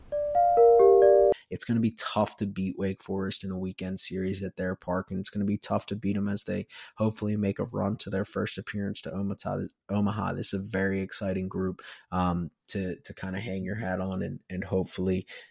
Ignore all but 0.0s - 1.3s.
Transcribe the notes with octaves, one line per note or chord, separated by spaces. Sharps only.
D5
F5
A#4
G4
D5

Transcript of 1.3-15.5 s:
It's going to be tough to beat Wake Forest in a weekend series at their park, and it's going to be tough to beat them as they hopefully make a run to their first appearance to Omaha. This is a very exciting group um, to to kind of hang your hat on and and hopefully